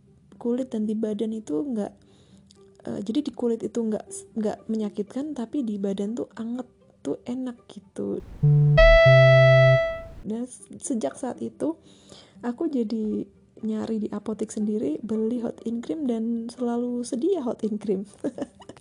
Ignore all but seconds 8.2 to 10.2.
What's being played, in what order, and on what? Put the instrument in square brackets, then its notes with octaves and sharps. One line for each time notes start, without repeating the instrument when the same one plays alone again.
[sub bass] D3
[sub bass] D#1 [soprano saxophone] E5
[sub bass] C3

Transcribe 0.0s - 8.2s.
kulit dan di badan itu nggak uh, jadi di kulit itu nggak nggak menyakitkan tapi di badan tuh anget tuh enak gitu.